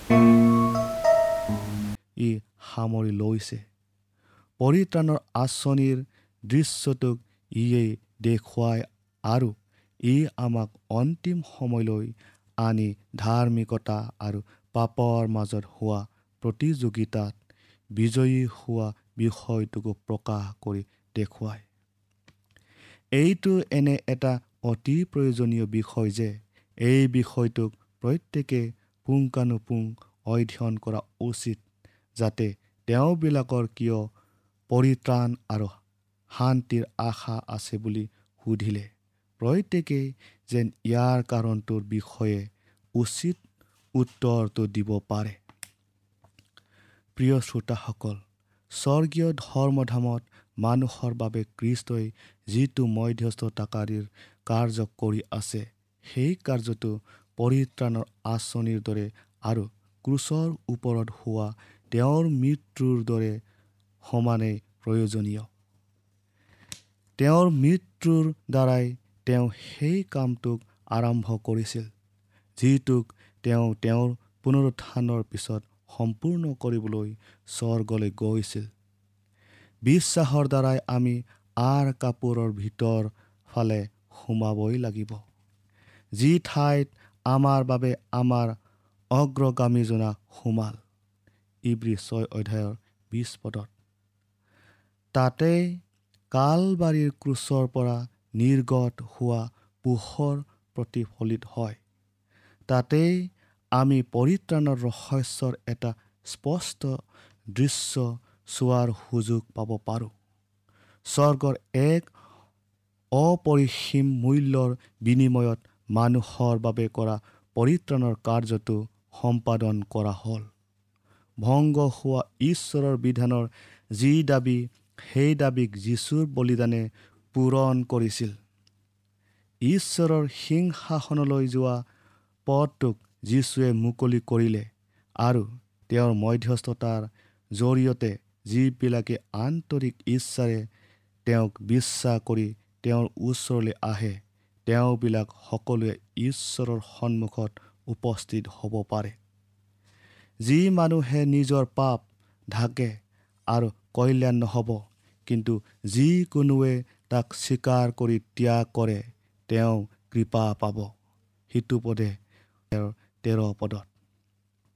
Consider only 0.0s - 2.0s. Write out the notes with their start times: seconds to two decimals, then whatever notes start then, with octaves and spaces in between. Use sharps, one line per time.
0.10 A#2 A#3 F4 E5 C#6
0.75 E5
1.04 D#5 E5 A#5
1.49 G#2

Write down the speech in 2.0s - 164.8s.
ই সামৰি লৈছে। পৰিত্ৰাণৰ আঁচনিৰ দৃশ্যটোক ইয়েই দেখুৱায় আৰু ই আমাক অন্তিম সময়লৈ আনি ধাৰ্মিকতা আৰু পাপৰ মাজত হোৱা প্ৰতিযোগিতাত বিজয়ী হোৱা বিষয়টোকো প্ৰকাশ কৰি দেখুৱায়। এইটো এনে এটা অতি প্ৰয়োজনীয় বিষয় যে এই বিষয়টোক প্ৰত্যেকে পুংখানুপুং অধ্যয়ন কৰা উচিত যাতে তেওঁবিলাকৰ কিয় পৰিত্ৰাণ আৰু শান্তিৰ আশা আছে বুলি সুধিলে। প্ৰত্যেকেই যেন ইয়াৰ কাৰণটোৰ বিষয়ে উচিত উত্তৰটো দিব পাৰে। প্ৰিয় শ্ৰোতাসকল স্বৰ্গীয় ধৰ্মধামত মানুহৰ বাবে কৃষ্টই যিটো মধ্যস্থতাকাৰীৰ কাৰ্য কৰি আছে সেই কাৰ্যটো পৰিত্ৰাণৰ আঁচনিৰ দৰে আৰু ক্ৰুচৰ ওপৰত হোৱা তেওঁৰ মৃত্যুৰ দৰে সমানেই প্ৰয়োজনীয়। তেওঁৰ মৃত্যুৰ দ্বাৰাই তেওঁ সেই কামটোক আৰম্ভ কৰিছিল যিটোক তেওঁ তেওঁৰ পুনৰুত্থানৰ পিছত সম্পূৰ্ণ কৰিবলৈ স্বৰ্গলৈ গৈছিল। বিশ্বাসৰ দ্বাৰাই আমি আৰ কাপোৰৰ ভিতৰ ফালে সোমাবই লাগিব। যি ঠাইত আমাৰ বাবে আমাৰ অগ্ৰগামীজনা সোমাল ইব্ৰী ছয় অধ্যায়ৰ বিছ পদত। তাতেই কালবাৰীৰ ক্ৰুচৰ পৰা নিৰ্গত হোৱা পোহৰ প্ৰতিফলিত হয়। তাতেই আমি পৰিত্ৰাণৰ ৰহস্যৰ এটা স্পষ্ট দৃশ্য চোৱাৰ সুযোগ পাব পাৰোঁ। স্বৰ্গৰ এক অপৰিসীম মূল্যৰ বিনিময়ত মানুহৰ বাবে কৰা পৰিত্ৰাণৰ কাৰ্যটো সম্পাদন কৰা হ'ল। ভংগ হোৱা ঈশ্বৰৰ বিধানৰ যি দাবী সেই দাবীক যীশুৰ বলিদানে পূৰণ কৰিছিল। ঈশ্বৰৰ সিংহাসনলৈ যোৱা পদটোক যীশুৱে মুকলি কৰিলে আৰু তেওঁৰ মধ্যস্থতাৰ জৰিয়তে যিবিলাকে আন্তৰিক ইচ্ছাৰে তেওঁক বিশ্বাস কৰি তেওঁৰ ওচৰলৈ আহে তেওঁবিলাক সকলোৱে ঈশ্বৰৰ সন্মুখত উপস্থিত হ'ব পাৰে। যি মানুহে নিজৰ পাপ ঢাকে আৰু কল্যাণ নহ'ব কিন্তু যিকোনোৱে তাক স্বীকাৰ কৰি ত্যাগ কৰে তেওঁ কৃপা পাব। সিটো পদে তেৰ পদত।